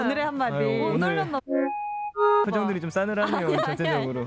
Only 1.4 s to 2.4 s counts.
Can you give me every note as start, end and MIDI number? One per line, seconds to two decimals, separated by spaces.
1.48 1.63 61
1.48 1.63 65
1.48 1.63 72
1.48 1.63 75
1.63 2.08 80
2.15 2.42 68
2.15 2.42 82
2.15 2.42 87
2.15 2.42 89